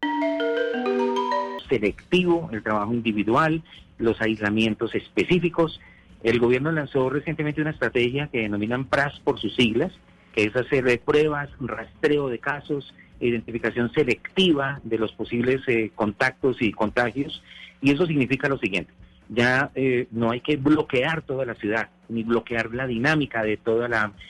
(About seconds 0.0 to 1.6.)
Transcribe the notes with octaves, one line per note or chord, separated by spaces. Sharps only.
D4
E5
A#4
B4
B3
G4
A#5
B5
D5